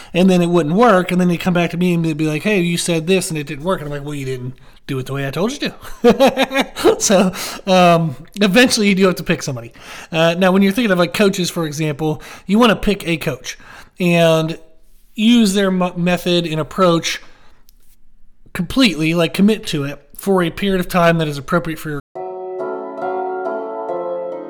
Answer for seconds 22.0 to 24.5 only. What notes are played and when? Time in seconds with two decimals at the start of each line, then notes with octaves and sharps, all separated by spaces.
22.15 F#3 E5
22.59 A3 C#4 E4
22.97 F#3 E5 F5
23.45 A3 C#4 E4
23.88 F3 E5
24.32 D#4